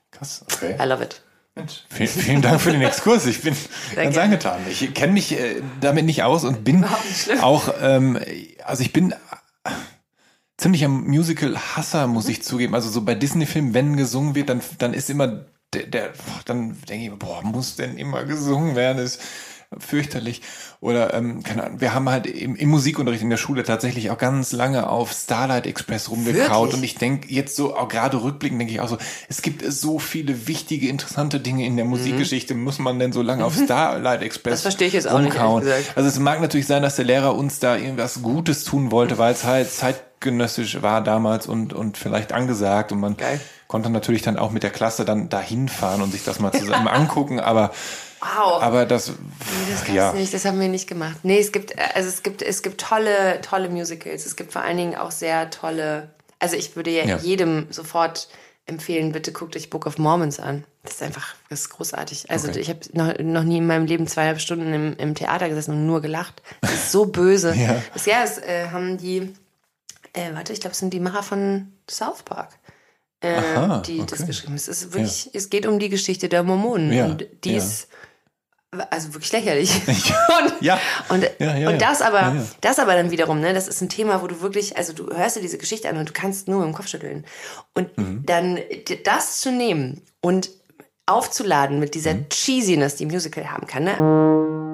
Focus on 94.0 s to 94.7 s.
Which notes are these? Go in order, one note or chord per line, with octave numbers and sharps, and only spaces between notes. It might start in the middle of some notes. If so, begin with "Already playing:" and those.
Already playing: D#3